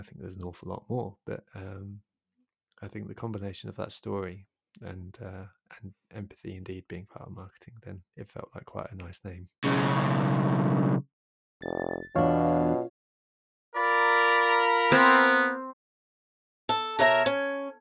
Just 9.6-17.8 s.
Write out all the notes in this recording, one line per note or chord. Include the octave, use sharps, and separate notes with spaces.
B1 C#3
F1 A6
E2 B2 D4 F4 C#5 F5
F4 A#4 D5 B5
B3 C4
A4
B2 A#4 C#5 E5 A#5
C#4